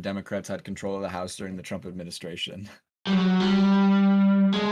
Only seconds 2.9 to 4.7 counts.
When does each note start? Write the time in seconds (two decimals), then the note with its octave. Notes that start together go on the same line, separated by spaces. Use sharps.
3.07 G3
3.13 F#3
3.40 G3
4.54 G#3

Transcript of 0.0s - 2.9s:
Democrats had control of the House during the Trump administration.